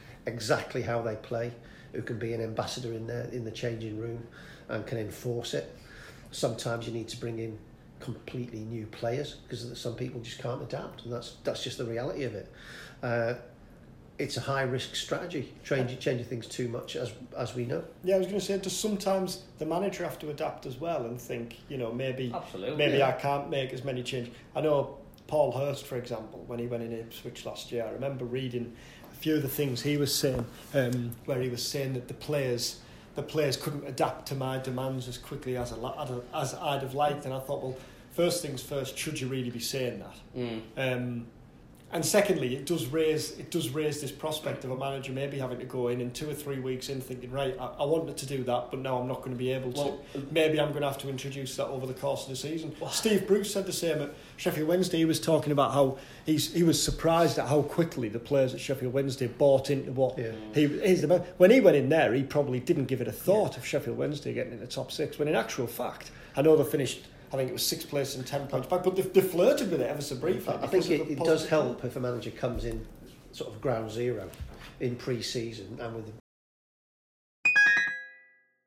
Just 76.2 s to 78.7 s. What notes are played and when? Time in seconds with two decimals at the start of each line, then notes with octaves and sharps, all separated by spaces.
77.45 D#7
77.56 G#6
77.66 A#6
77.77 B6
77.87 B6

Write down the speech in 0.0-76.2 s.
exactly how they play who can be an ambassador in there in the changing room and can enforce it. Sometimes you need to bring in completely new players because some people just can't adapt, and that's that's just the reality of it. Uh, it's a high risk strategy, changing changing things too much, as as we know. Yeah, I was going to say, does sometimes the manager have to adapt as well and think, you know, maybe Absolutely, maybe yeah. I can't make as many changes. I know Paul Hurst, for example, when he went in Ipswich last year, I remember reading few of the things he was saying, um, where he was saying that the players the players couldn't adapt to my demands as quickly as, I, as I'd have liked. And I thought, well, first things first, should you really be saying that? Mm. Um, and secondly, it does raise it does raise this prospect of a manager maybe having to go in in two or three weeks in thinking, right, I, I wanted to do that, but now I'm not going to be able to. Well, maybe I'm going to have to introduce that over the course of the season. Well, Steve Bruce said the same at Sheffield Wednesday. He was talking about how he's he was surprised at how quickly the players at Sheffield Wednesday bought into what yeah. he is the when he went in there. He probably didn't give it a thought yeah. of Sheffield Wednesday getting in the top six. When in actual fact, I know they finished I think it was sixth place and 10 points back, but they've, they've flirted with it ever so briefly. I think it, it does help if a manager comes in sort of ground zero in pre-season and with